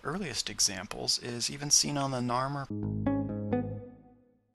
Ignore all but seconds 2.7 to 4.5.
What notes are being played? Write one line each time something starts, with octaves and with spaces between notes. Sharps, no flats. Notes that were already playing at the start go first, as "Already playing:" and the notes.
Already playing: G#2
G#1
G#2 C#4
G#2
G#1 B3